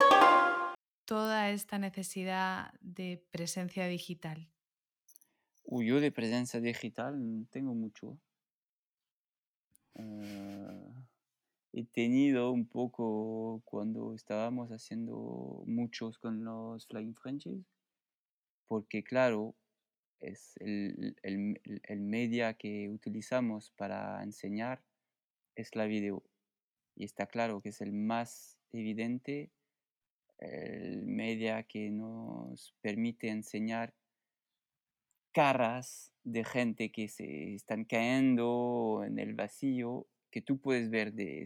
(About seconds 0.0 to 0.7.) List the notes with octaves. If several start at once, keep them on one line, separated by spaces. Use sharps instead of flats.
C#5
G4
F4